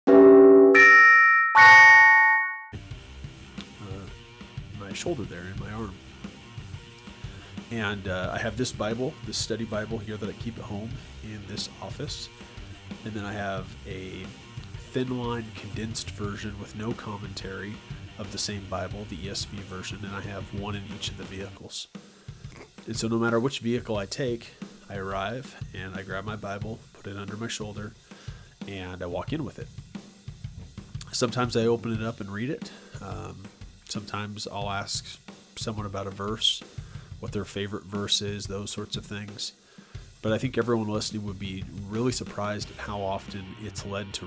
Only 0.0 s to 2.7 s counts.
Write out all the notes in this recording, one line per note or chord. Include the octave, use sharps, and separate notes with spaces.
C#4 D4 G4 B4 E5
E6 A6 A#6 D7
A5 C#6 F#6 A#6 C#7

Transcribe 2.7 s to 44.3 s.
uh, my shoulder there in my arm. And uh, I have this Bible, this study Bible here that I keep at home in this office and then I have a thin line condensed version with no commentary of the same Bible, the ESV version, and I have one in each of the vehicles. And so no matter which vehicle I take, I arrive and I grab my Bible, put it under my shoulder, and I walk in with it. Sometimes I open it up and read it. Um, sometimes I'll ask someone about a verse, what their favorite verse is, those sorts of things. But I think everyone listening would be really surprised at how often it's led to